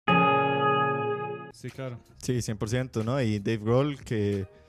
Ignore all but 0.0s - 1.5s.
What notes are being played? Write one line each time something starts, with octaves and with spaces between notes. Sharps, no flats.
A#2 C#3 F3 G#4